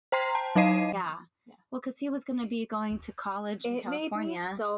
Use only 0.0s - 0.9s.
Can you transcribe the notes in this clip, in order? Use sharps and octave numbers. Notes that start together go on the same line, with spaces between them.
C5 G5 A#5 C6 C7
A5
F#3 D#4 D#5 F5 C7 D#7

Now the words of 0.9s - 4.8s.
Yeah. Yeah. Well, because he was going to be going to college in it made me so